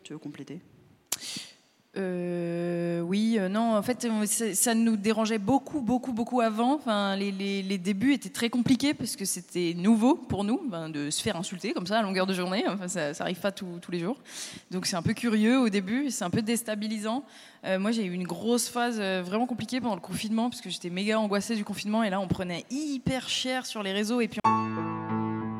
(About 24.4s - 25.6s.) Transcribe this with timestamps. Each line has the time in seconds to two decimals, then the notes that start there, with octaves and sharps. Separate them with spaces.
24.44 A2 A5 C#6
24.77 E3
25.09 A2
25.41 A2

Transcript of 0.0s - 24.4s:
Tu veux compléter? Euh, oui, euh, non, en fait, ça, nous dérangeait beaucoup, beaucoup, beaucoup avant. Enfin, les, les- les débuts étaient très compliqués parce que c'était nouveau pour nous ben, de se faire insulter comme ça à longueur de journée. Enfin, ça, ça arrive pas tous tous les jours. Donc c'est un peu curieux au début, c'est un peu déstabilisant. Euh, moi, j'ai eu une grosse phase vraiment compliquée pendant le confinement parce que j'étais méga angoissée du confinement et là, on prenait hyper cher sur les réseaux et puis